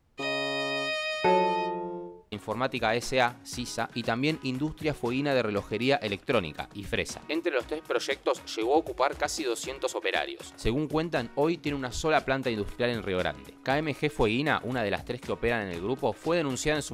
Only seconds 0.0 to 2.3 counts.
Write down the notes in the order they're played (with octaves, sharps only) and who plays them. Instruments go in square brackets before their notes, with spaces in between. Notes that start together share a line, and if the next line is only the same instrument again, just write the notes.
[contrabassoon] C#3 [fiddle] D#5
[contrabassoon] F3 [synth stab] F#3 [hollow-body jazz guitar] A4